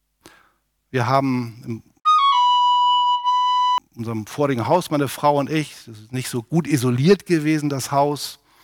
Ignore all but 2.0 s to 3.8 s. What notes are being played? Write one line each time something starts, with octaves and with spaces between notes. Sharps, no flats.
D#6
C#6
B5
B5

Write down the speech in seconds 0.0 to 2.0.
Wir haben in